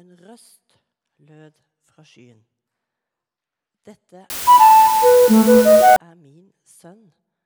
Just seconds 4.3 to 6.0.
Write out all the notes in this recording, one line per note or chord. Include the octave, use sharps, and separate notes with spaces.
B5
A5
B4
A3
B4
D#5
F#5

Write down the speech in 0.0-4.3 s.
en røst lød fra skyen. Dette